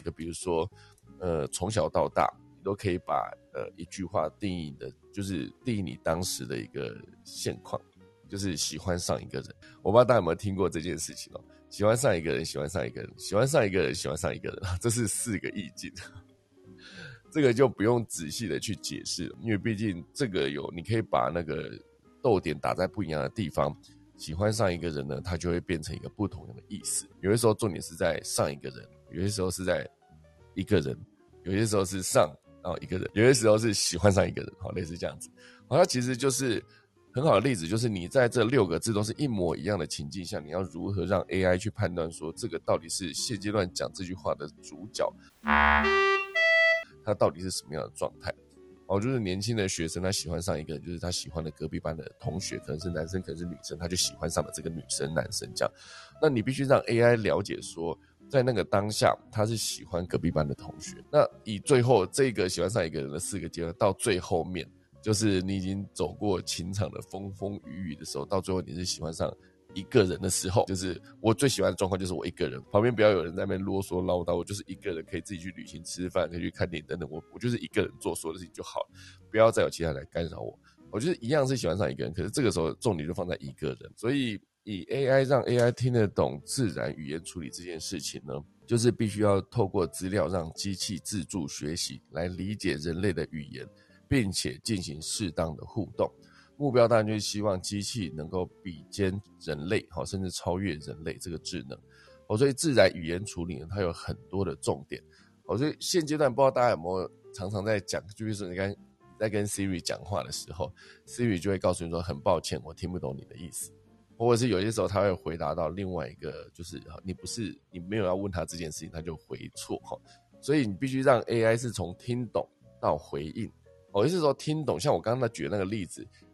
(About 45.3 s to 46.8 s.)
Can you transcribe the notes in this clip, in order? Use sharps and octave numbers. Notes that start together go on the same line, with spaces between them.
D2
G4
E5